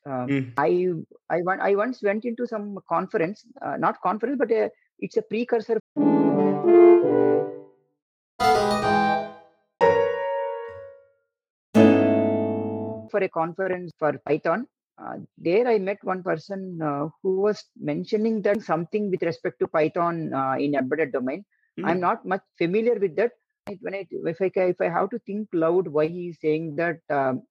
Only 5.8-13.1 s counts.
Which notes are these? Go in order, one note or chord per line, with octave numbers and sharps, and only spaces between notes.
D3 E3 G#3 A3 C#4 D4
D3 G3
A3 F4 G#4
B2 D3 G4 B4
B3 A4 F5 B5
G#3 G4 B4
D#5
G#2 E3 G#3 G5
A#4 B4 C#5 A#5
G#2 A3 B3 C#4 D#4 E4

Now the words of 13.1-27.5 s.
for a conference for Python. Uh, there I met one person uh, who was mentioning that something with respect to Python uh, in embedded domain. Mm. I'm not much familiar with that, when I if I if I have to think loud why he's saying that um,